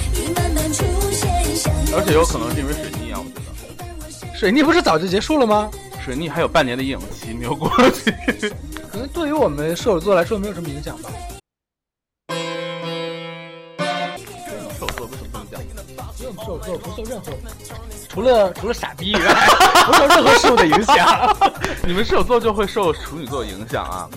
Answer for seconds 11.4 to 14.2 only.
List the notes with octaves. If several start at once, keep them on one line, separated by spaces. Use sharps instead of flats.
E3 C5
E3
F3 F4 D5